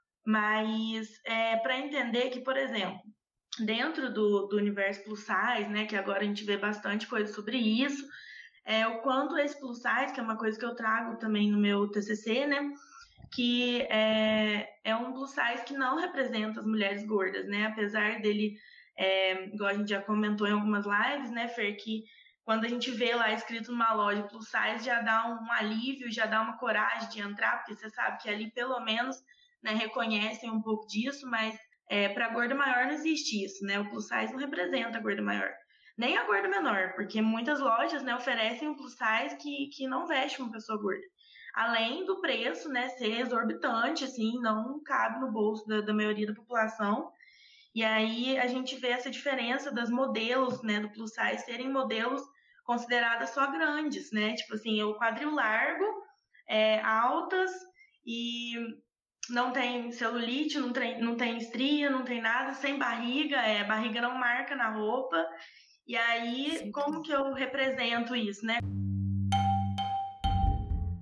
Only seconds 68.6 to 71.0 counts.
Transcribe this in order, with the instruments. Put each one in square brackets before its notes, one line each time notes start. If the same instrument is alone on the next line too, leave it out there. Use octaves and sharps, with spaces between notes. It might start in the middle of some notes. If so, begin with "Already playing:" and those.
Already playing: [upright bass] G2
[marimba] G5
G5
[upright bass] F#2 [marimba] G5
[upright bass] F2
E2
F2